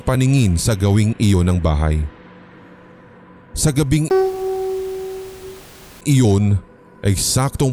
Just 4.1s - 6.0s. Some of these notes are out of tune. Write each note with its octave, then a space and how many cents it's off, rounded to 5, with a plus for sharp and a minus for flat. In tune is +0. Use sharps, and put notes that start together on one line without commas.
F#4 +45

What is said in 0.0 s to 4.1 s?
paningin sa gawing iyon ng bahay. Sa gabing